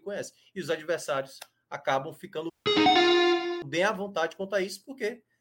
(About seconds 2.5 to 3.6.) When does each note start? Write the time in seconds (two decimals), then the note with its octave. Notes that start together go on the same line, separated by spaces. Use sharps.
2.67 G#4
2.77 D#4
2.86 F#5
2.96 F4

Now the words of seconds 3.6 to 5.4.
bem à vontade quanto a isso, porque